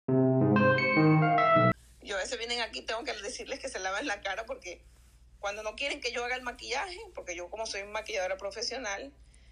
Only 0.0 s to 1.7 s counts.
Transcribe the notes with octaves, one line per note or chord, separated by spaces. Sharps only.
C3
G#2
C5
C#7
D#3
F5
E5
B1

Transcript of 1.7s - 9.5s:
Yo a veces vienen aquí, tengo que decirles que se laven la cara porque cuando no quieren que yo haga el maquillaje, porque yo como soy maquilladora profesional,